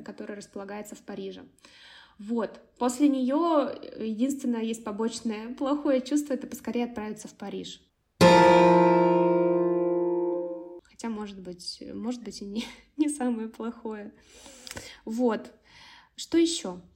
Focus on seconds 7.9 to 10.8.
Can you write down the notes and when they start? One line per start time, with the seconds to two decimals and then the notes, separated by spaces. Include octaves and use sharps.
8.21 F3 E4 A#4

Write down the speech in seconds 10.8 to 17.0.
Хотя, может быть, может быть и не, не самое плохое. Вот. Что еще?